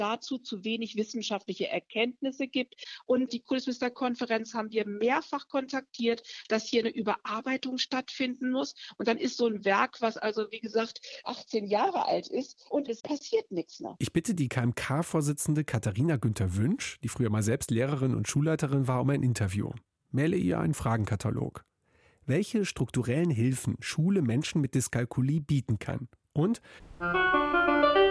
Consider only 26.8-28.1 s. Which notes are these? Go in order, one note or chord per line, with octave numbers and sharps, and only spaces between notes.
F3
F#4
D4
F4
D4
D5
G4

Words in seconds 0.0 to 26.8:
dazu zu wenig wissenschaftliche Erkenntnisse gibt. Und die Kultusministerkonferenz haben wir mehrfach kontaktiert, dass hier eine Überarbeitung stattfinden muss. Und dann ist so ein Werk, was also, wie gesagt, 18 Jahre alt ist und es passiert nichts mehr. Ich bitte die KMK-Vorsitzende Katharina Günther Wünsch, die früher mal selbst Lehrerin und Schulleiterin war, um ein Interview. Maile ihr einen Fragenkatalog welche strukturellen Hilfen Schule Menschen mit Dyskalkulie bieten kann und